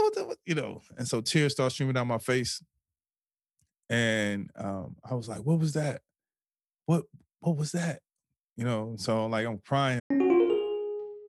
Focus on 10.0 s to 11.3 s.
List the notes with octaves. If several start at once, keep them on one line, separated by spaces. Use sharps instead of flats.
C#4
F#4
F4
A#4
G#4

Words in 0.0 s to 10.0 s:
What the, what? You know, and so tears start streaming down my face. And um, I was like, what was that? What what was that? You know. So like I'm crying,